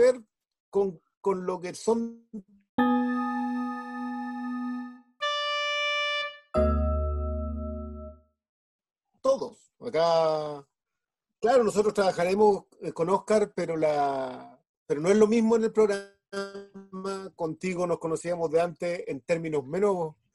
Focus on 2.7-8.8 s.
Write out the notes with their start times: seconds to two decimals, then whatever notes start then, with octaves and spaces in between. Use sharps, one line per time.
2.78 B3 G#5 A5 D#6 A6
5.21 D5
6.54 D2 A3 B3 F#4 D#5 E6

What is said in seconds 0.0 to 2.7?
ver con, con lo que son